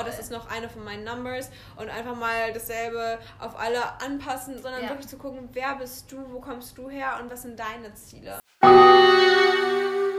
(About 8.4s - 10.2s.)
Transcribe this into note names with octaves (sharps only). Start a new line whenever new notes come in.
B2 F#4 G4 G5 D6 D#6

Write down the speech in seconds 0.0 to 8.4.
oh, das ist noch eine von meinen Numbers und einfach mal dasselbe auf alle anpassen, sondern ja. wirklich zu gucken, wer bist du, wo kommst du her und was sind deine Ziele.